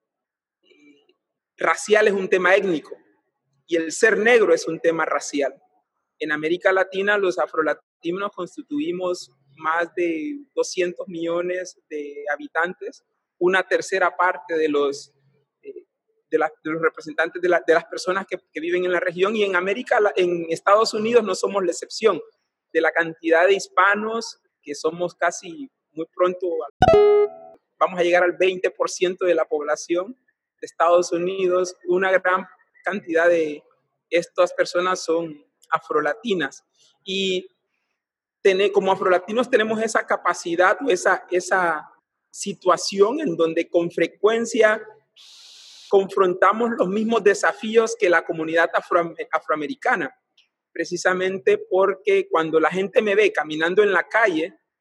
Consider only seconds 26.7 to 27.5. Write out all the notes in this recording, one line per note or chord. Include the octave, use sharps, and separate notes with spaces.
F#5
E5
G#4